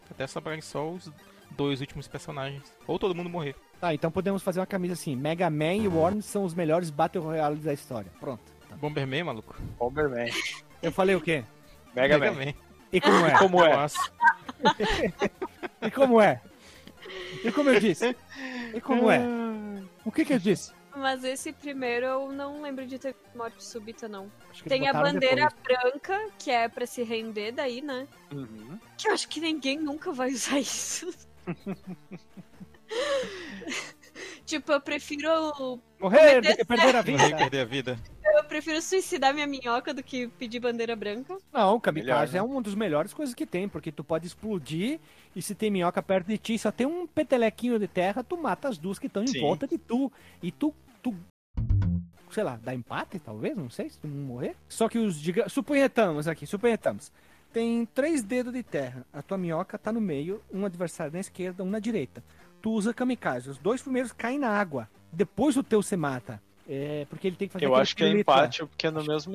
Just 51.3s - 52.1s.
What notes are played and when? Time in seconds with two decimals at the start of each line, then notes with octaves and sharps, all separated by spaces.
51.57 A2
51.70 G2
51.82 F2